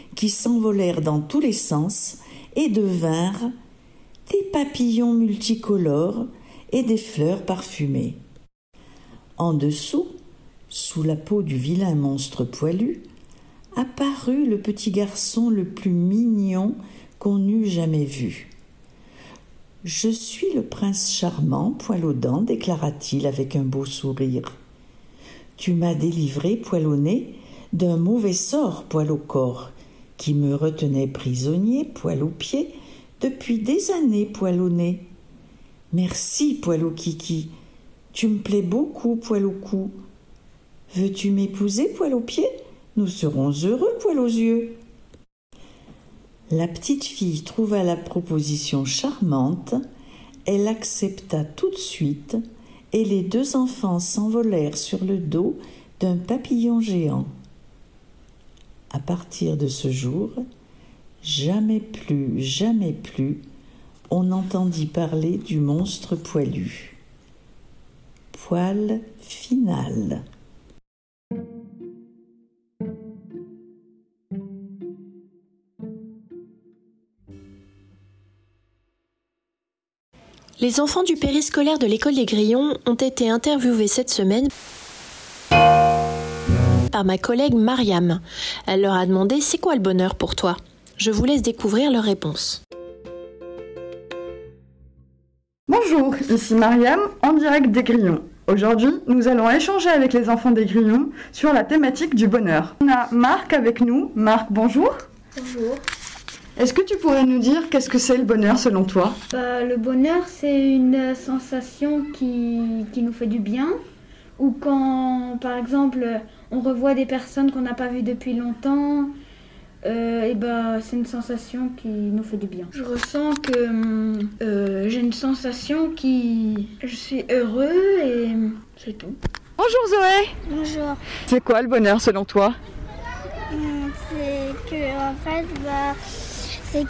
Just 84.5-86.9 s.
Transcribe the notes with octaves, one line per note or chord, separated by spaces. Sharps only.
D#2 F4 D#7 F#7
F#2 B2 F#3